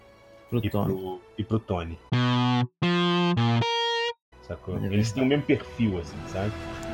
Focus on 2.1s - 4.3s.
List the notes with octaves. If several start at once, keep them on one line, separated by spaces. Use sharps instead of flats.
B2
F3
A#2
A#4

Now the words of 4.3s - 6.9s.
Sacou? É eles têm o mesmo perfil, assim, sabe?